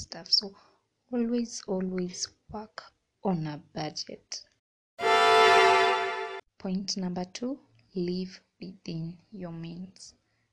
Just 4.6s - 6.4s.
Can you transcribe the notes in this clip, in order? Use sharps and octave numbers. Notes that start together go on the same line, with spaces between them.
G4 A4 B4 F5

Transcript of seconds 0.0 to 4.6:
stuff. So always, always work on a budget.